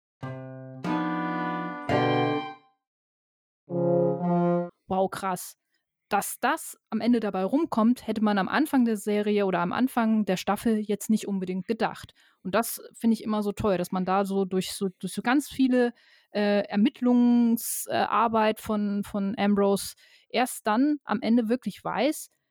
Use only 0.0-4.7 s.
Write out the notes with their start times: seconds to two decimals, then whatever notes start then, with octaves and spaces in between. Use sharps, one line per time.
0.23 C3
0.84 F3 B3 D4 D#4
1.89 B2 D3 G4 D5 F5 G5 C6
3.70 C#3 F3
4.20 F3